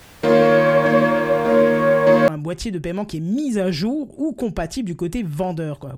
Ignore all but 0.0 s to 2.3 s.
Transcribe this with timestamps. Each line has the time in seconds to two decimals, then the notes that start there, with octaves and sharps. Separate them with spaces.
0.23 D#3 A#3 F4 C#5
0.84 D#3 A#3 F4
1.45 D#3 A#3 F4 C#5
2.07 D#3 A#3 F4